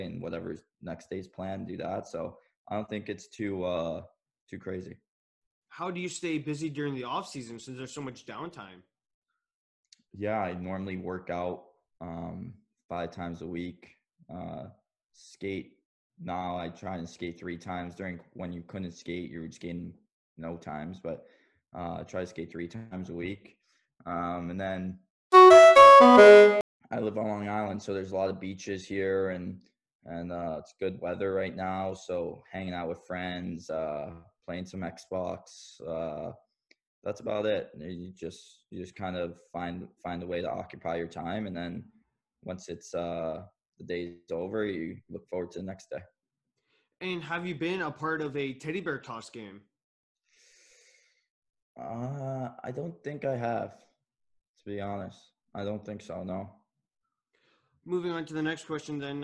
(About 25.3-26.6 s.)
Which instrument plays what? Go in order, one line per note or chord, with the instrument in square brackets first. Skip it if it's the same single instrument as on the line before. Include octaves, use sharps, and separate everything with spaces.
[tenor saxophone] F#4
E5
C#5
B3
G#3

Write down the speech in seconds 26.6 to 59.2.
I live on Long Island, so there's a lot of beaches here, and and uh, it's good weather right now. So hanging out with friends, uh, playing some Xbox. Uh, that's about it. You just you just kind of find find a way to occupy your time, and then once it's uh, the day's over, you look forward to the next day. And have you been a part of a teddy bear toss game? Uh, I don't think I have. To be honest, I don't think so. No Moving on to the next question, then.